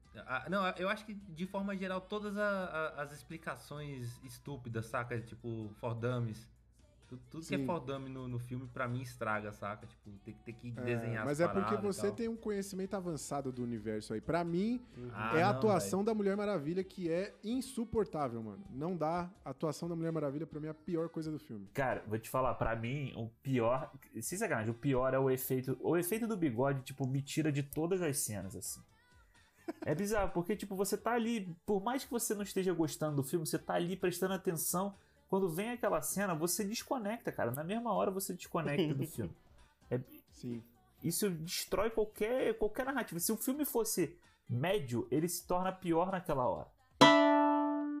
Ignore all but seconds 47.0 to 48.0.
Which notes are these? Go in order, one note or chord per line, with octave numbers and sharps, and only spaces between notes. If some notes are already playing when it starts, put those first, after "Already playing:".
D4 E5 B5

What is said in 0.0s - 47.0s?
A- não, eu acho que de forma geral todas a- a- as explicações estúpidas, saca? Tipo, for dummies. Tu- Tudo que é for dummy no, no filme, pra mim, estraga, saca? Tipo, tem, que- tem que É, desenhar mas as é porque você tem um conhecimento avançado do universo aí. Pra mim, Ah, é a não, atuação da Mulher Maravilha que é insuportável, mano. Não dá. A atuação da Mulher Maravilha, pra mim, é a pior coisa do filme. Cara, vou te falar, pra mim, o pior. Sem sacanagem, o pior é o efeito. O efeito do bigode, tipo, me tira de todas as cenas, assim. É bizarro, porque, tipo, você tá ali, por mais que você não esteja gostando do filme, você tá ali prestando atenção. Quando vem aquela cena, você desconecta, cara. Na mesma hora você desconecta do filme. É- Sim. isso destrói qualquer, qualquer narrativa. Se o filme fosse médio, ele se torna pior naquela hora.